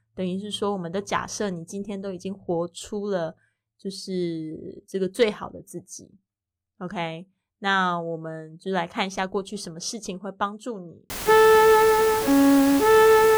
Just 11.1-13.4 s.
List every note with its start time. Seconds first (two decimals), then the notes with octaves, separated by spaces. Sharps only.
11.28 A4
12.23 C#4
12.83 A4